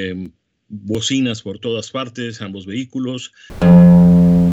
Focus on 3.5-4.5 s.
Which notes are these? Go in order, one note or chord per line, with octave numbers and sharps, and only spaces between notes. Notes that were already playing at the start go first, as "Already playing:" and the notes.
F2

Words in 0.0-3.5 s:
bocinas por todas partes, ambos vehículos